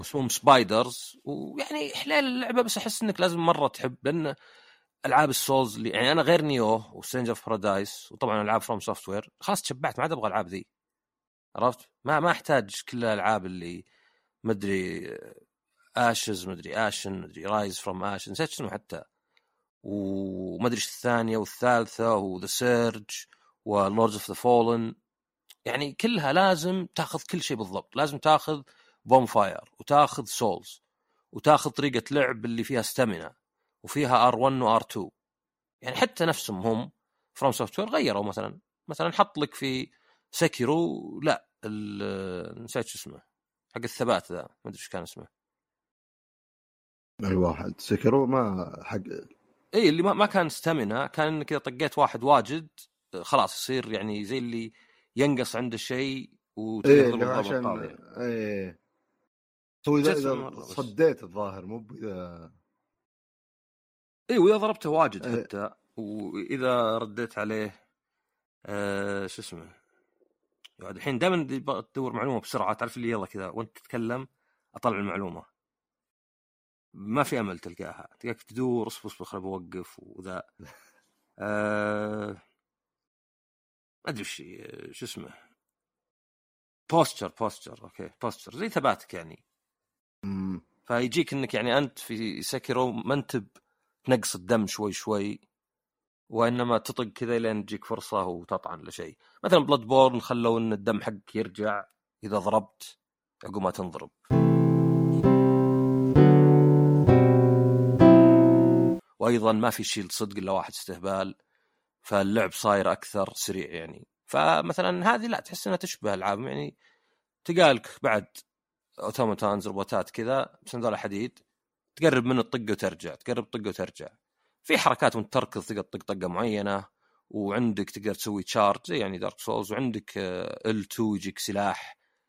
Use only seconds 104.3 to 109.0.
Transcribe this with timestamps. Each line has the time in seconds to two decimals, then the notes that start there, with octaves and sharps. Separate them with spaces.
104.31 C3 E3 A3
105.23 C3 G3 C4
106.16 D3 F#3 B3 F#4
107.07 B2 G3 C4 F#4
107.99 B2 F#3 C4 E4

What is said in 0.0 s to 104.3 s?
واسمهم Spiders ويعني حلال اللعبة بس أحس إنك لازم مرة تحب لأن ألعاب ال Souls اللي يعني أنا غير Nioh و Stranger of Paradise وطبعا ألعاب FromSoftware خلاص تشبعت ما عاد أبغى ألعاب ذي. عرفت؟ ما ما أحتاج كل الألعاب اللي مدري Ashes مدري Ashen مدري Rise from Ashen نسيت شنو حتى. ومدري إيش الثانية والثالثة و The Surge و Lords of the Fallen. يعني كلها لازم تاخذ كل شيء بالضبط. لازم تاخذ bonfire وتاخذ souls وتاخذ طريقة لعب اللي فيها stamina وفيها R 1 و R 2 يعني حتى نفسهم هم FromSoftware غيروا مثلا. مثلا حط لك في Sekiro لا نسيت شو اسمه حق الثبات ذا ما أدري إيش كان اسمه. اي واحد Sekiro ما حق اي اللي ما, ما كان stamina كان إنك إذا طقيت واحد واجد خلاص يصير يعني زي اللي ينقص عنده شيء وتقدر هو بالضربة عشان القاضية. إيه تو إذا. صديت الظاهر مو إذا اي وإذا ضربته واجد إيه. حتى وإذا رديت عليه آه شو اسمه يعني الحين دائما تدور معلومة بسرعة تعرف اللي يلا كذا وأنت تتكلم أطلع المعلومة ما في أمل تلقاها تلقاك تدور أصبر أصبر خليني بوقف وذا آه ما أدري وش شو اسمه. posture posture okay posture زي ثباتك يعني. مم. فيجيك إنك يعني أنت في Sekiro ما أنت تنقص الدم شوي شوي وإنما تطق كذا لين تجيك فرصة وتطعن لشيء مثلا Bloodborne خلوا إن الدم حقك يرجع إذا ضربت عقب ما تنضرب.